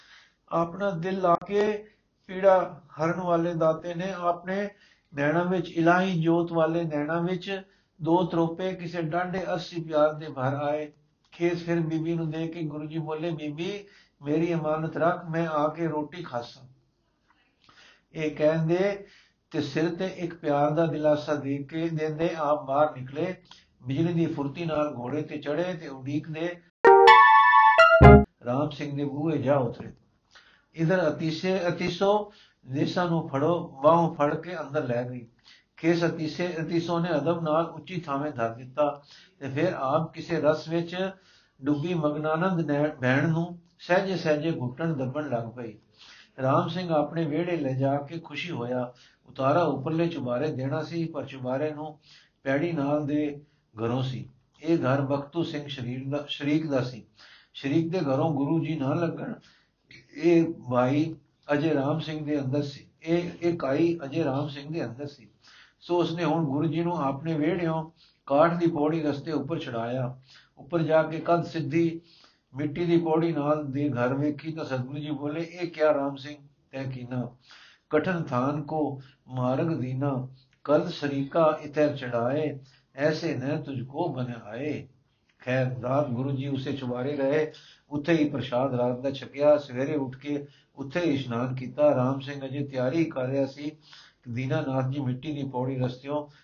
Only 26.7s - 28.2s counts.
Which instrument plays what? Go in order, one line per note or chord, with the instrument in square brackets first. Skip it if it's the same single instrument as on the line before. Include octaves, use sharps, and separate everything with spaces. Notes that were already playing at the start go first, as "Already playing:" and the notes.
[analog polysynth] G4 A#4
A5 B5 C#6 A6
E5 F6
D2 C3 G#3 G#4 F5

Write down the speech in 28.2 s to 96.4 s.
ਰਾਮ ਸਿੰਘ ਦੇ ਬੂਹੇ ਜਾ ਉਤਰੇ। ਇਧਰ ਅਤੀਸੇ, ਅਤੀਸੋ ਦੇਸਾਂ ਨੂੰ ਫੜੋ, ਬਾਹੋਂ ਫੜ ਕੇ ਅੰਦਰ ਲੈ ਗਈ। ਕੇਸ ਅਤੀਸੇ, ਅਤੀਸੋ ਨੇ ਅਦਬ ਨਾਲ ਉੱਚੀ ਥਾਵੇਂ ਧਰ ਦਿੱਤਾ ਤੇ ਫਿਰ ਆਪ ਕਿਸੇ ਰਸ ਵਿੱਚ ਡੁੱਬੀ ਮਗਨਾਨੰਦ ਨੇ ਭੈਣ ਨੂੰ ਸਹਜੇ ਸਹਜੇ ਘੁੱਟਣ ਦੱਬਣ ਲੱਗ ਪਈ। ਰਾਮ ਸਿੰਘ ਆਪਣੇ ਵਿਹੜੇ ਲੈ ਜਾ ਕੇ ਖੁਸ਼ੀ ਹੋਇਆ। ਉਤਾਰਾ ਉੱਪਰਲੇ ਚੁਬਾਰੇ ਦੇਣਾ ਸੀ, ਪਰ ਚੁਬਾਰੇ ਨੂੰ ਪੈੜੀ ਨਾਲ ਦੇ ਘਰੋਂ ਸੀ। ਇਹ ਘਰ ਬਖਤੂ ਸਿੰਘ ਸ਼ਰੀਰ ਦਾ, ਸ਼ਰੀਕ ਦਾ ਸੀ। ਸ਼ਰੀਕ ਦੇ ਘਰੋਂ ਗੁਰੂ ਜੀ ਨਾ ਲੱਗਣ, ਇਹ ਭਾਈ ਅਜੇ ਰਾਮ ਸਿੰਘ ਦੇ ਅੰਦਰ ਸੀ। ਇਹ ਇਹ ਕਾਈ ਅਜੇ ਰਾਮ ਸਿੰਘ ਦੇ ਅੰਦਰ ਸੀ। ਸੋ ਉਸਨੇ ਹੁਣ ਗੁਰੂ ਜੀ ਨੂੰ ਆਪਣੇ ਵਿਹੜਿਓਂ ਕਾਠ ਦੀ ਪੌੜੀ ਰਸਤੇ ਉੱਪਰ ਚੜਾਇਆ। ਉੱਪਰ ਜਾ ਕੇ ਕਦ ਸਿੱਧੀ ਮਿੱਟੀ ਦੀ ਪੌੜੀ ਨਾਲ ਦੇ ਘਰ ਵੇਖੀ ਤਾਂ ਸਤਿਗੁਰੂ ਜੀ ਬੋਲੇ, ਇਹ ਕਿਆ ਰਾਮ ਸਿੰਘ, ਤੈ ਕੀਨਾ? ਕਠਨ ਥਾਨ ਕੋ ਮਾਰਗ ਦੀਨਾ, ਕਲ ਸਰੀਕਾ ਇਤਰ ਚੜਾਏ, ਐਸੇ ਨ ਤੁਝ ਕੋ ਬਨਾਏ ਖੈਰ, ਰਾਤ ਗੁਰੂ ਜੀ ਉਸੇ ਚੁਬਾਰੇ ਗਏ, ਉੱਥੇ ਹੀ ਪ੍ਰਸ਼ਾਦ ਰਾਤ ਦਾ ਛਕਿਆ, ਸਵੇਰੇ ਉੱਠ ਕੇ ਉੱਥੇ ਹੀ ਇਸ਼ਨਾਨ ਕੀਤਾ। ਰਾਮ ਸਿੰਘ ਅਜੇ ਤਿਆਰੀ ਕਰ ਰਿਹਾ ਸੀ ਕਿ ਦੀਨਾਨਾਥ ਜੀ ਮਿੱਟੀ ਦੀ ਪੌੜੀ ਰਸਤਿਓਂ